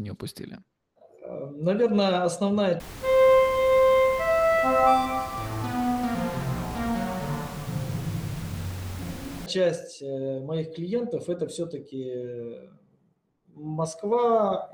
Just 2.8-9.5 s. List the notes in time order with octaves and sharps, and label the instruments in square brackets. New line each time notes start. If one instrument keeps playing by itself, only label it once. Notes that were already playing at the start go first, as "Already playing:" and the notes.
[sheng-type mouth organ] C5
C5
E5
C4
D6
[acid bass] A2
B3
A#3
F3
C3
B1
A#3
F#3
D3
[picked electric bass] A#2 D3 F3
G#1 G2 C#3 E3
F#1
F3 B3 C#4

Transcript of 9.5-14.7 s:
часть э, моих клиентов– это все-таки Москва